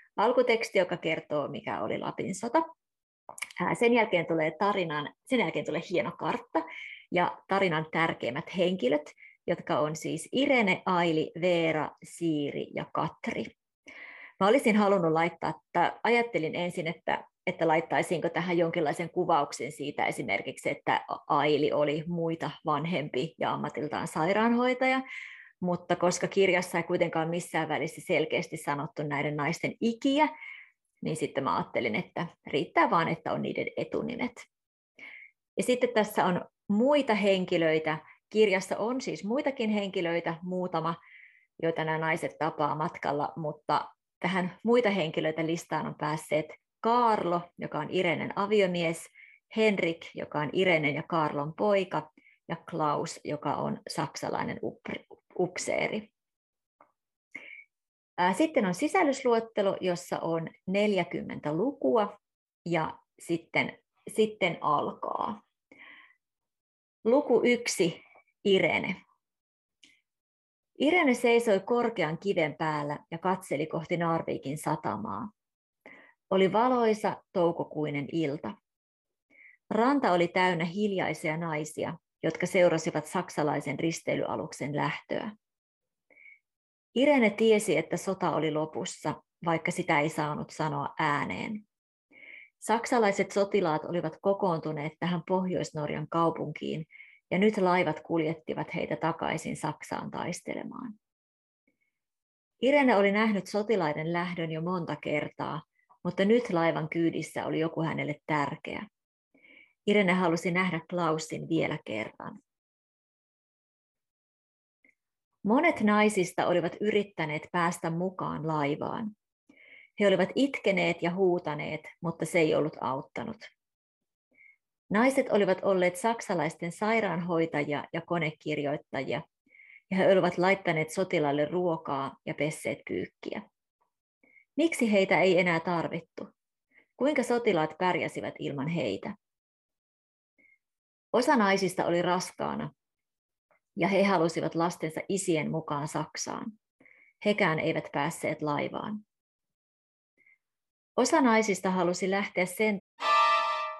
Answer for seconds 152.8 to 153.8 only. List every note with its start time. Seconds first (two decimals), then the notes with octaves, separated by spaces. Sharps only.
153.01 D#5 E5 A5 A#5 C6 D6